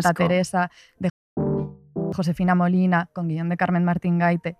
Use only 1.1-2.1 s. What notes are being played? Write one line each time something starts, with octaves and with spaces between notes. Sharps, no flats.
D#2 D3 G3
E3 G3